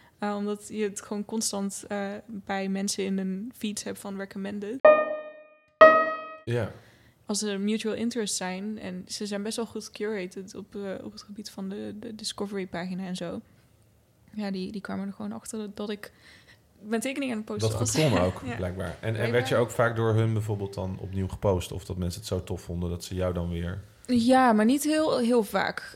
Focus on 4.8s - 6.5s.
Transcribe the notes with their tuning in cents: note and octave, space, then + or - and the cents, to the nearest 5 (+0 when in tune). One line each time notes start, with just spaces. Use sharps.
D#5 -30
D#5 +25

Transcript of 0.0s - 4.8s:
Uh, omdat je het gewoon constant uh, bij mensen in een feed hebt van recommended.